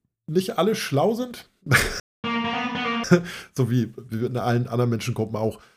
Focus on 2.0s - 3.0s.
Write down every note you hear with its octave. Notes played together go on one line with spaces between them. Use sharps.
A#3
A#3
B3
B3
A#3